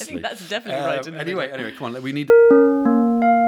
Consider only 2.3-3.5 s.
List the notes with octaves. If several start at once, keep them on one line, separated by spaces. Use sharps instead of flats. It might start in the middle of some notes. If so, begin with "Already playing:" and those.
Already playing: A#4
C#4
A#3
F5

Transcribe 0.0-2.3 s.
think that's definitely right in the anyway, middle. anyway, come on. We need,